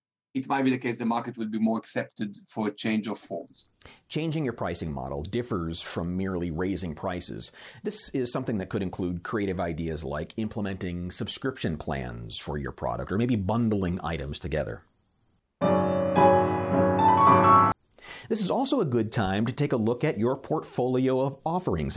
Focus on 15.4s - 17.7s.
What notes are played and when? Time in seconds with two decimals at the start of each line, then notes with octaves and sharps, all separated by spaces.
15.61 G#1 F#2 C#3 F#3 C#4 D5
16.16 G#1 F#2 C#3 F#3 C#4 G#5 B5
16.71 G#1 F#2 C#3 F#3 C#4
16.99 A5
17.08 B5
17.17 C#6
17.26 G#1 F#2 C#3 F#3 C#4 B5 D6
17.44 C#6 E6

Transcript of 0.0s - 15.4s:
it might be the case the market will be more accepted for a change of forms. Changing your pricing model differs from merely raising prices. This is something that could include creative ideas like implementing subscription plans for your product or maybe bundling items together.